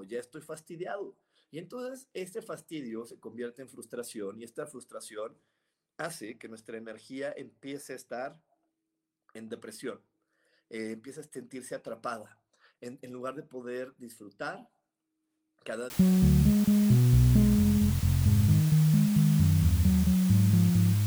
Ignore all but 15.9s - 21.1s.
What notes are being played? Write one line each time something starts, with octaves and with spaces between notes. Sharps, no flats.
F#3
D2
G#3
G#3
B2
B1
G#3
F1
F1
F1
G#2
D#3
D#3
G#3
D#3
F#2
D#2
F#3
F#3
G#2
F3
G#2